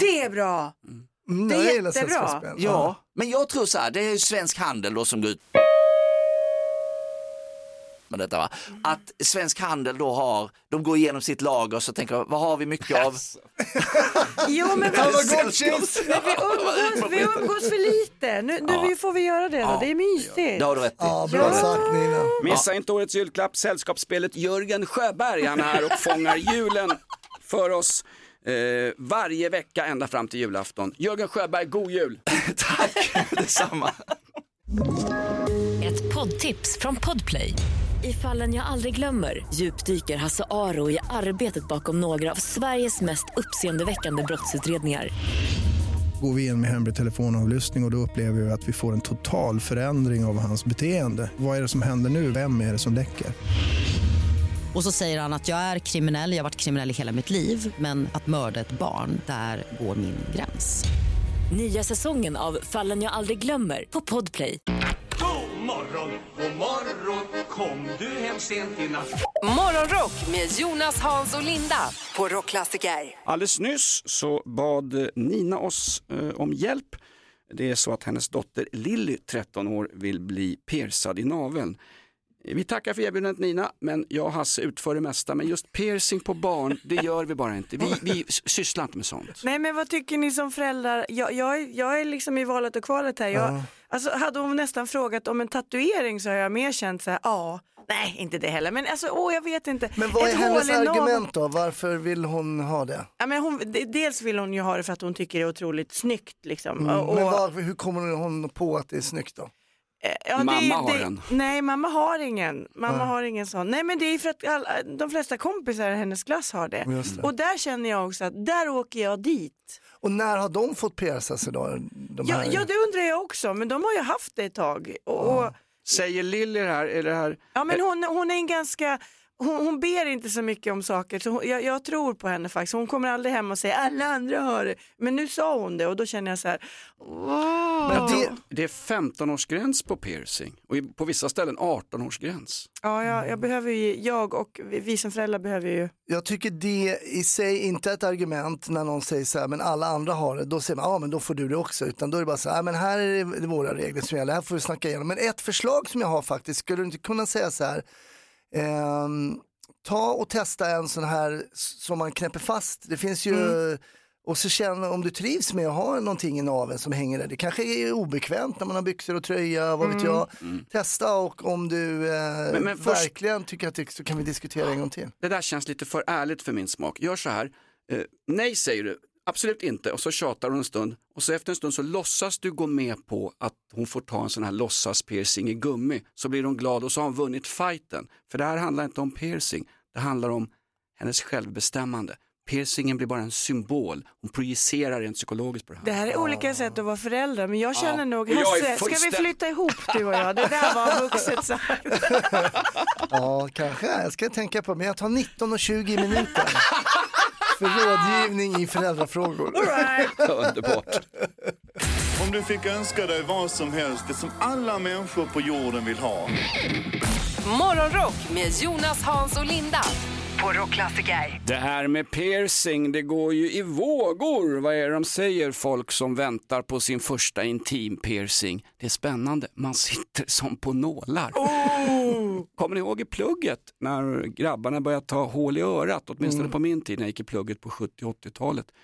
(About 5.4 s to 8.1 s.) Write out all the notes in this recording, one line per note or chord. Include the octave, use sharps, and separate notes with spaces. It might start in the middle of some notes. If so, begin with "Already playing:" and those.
C#5 D#5